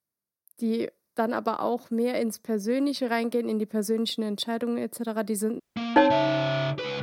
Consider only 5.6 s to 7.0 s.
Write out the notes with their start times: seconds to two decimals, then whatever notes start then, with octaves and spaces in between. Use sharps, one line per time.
5.77 A#3
5.96 C4 D#4 C#5 A5
6.10 C#3 E5
6.79 C#2 B4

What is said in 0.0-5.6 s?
die dann aber auch mehr ins Persönliche reingehen, in die persönlichen Entscheidungen etc., die sind